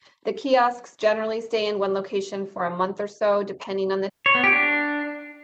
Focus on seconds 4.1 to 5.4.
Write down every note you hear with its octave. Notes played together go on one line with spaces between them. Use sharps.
C#5
B3
G4
D4